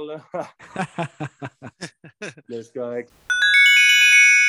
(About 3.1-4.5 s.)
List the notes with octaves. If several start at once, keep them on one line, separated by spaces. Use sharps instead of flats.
F#6
G#6
C#7
F#7
D#7
F#7
D#7
C#7